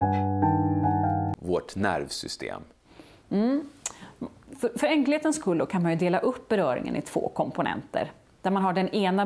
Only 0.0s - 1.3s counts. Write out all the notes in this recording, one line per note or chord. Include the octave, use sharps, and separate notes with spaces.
G2 F#5 G#5
D#3 G5 A5
G2 F#5 G#5
F5 G5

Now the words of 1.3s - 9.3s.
vårt nervsystem? Mm. För, för enkelhetens skull kan man dela upp beröringen i två komponenter. Där man har den ena